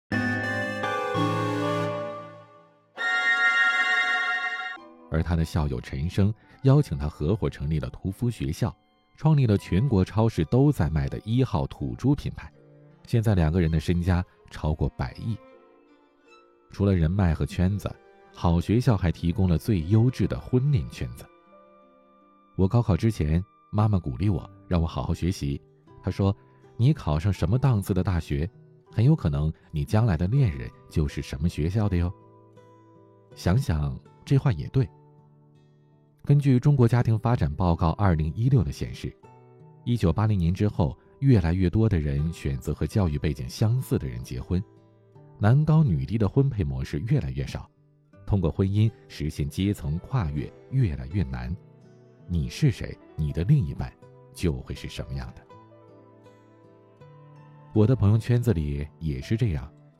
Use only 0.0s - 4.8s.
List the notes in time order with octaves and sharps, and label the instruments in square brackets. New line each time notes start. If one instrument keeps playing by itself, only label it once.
[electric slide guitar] G#2 C4 F#4 [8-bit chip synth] B3 [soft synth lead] A6
[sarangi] C5 [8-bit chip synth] D5
[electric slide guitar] G#4 G5 [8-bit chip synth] B4 [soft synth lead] D6
[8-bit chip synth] A2 E3 D4 [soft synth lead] C#6
[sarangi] D5
[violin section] F#5 C#6 F6 G#6 A#6 C7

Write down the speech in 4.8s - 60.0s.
而他的校友陈生邀请他合伙成立了屠夫学校，创立了全国超市都在卖的一号土猪品牌。现在两个人的身家超过百亿。除了人脉和圈子，好学校还提供了最优质的婚恋圈子。我高考之前，妈妈鼓励我，让我好好学习。她说。你考上什么档次的大学，很有可能你将来的恋人就是什么学校的哟。想想这话也对。根据《中国家庭发展报告（二零一六）》的显示，一九八零年之后，越来越多的人选择和教育背景相似的人结婚，男高女低的婚配模式越来越少，通过婚姻实现阶层跨越越来越难。你是谁，你的另一半就会是什么样的。我的朋友圈子里也是这样，